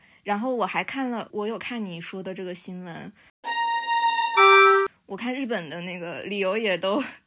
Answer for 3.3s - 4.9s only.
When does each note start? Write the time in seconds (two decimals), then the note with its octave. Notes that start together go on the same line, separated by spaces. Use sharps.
3.47 A#5
4.37 G4 D6 E6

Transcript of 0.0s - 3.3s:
然后我还看了，我有看你说的这个新闻，